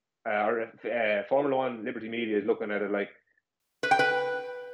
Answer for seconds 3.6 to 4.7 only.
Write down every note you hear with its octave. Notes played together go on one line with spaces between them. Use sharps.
B4
G5
B4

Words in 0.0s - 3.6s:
uh, or uh, Formula One Liberty Media is looking at it like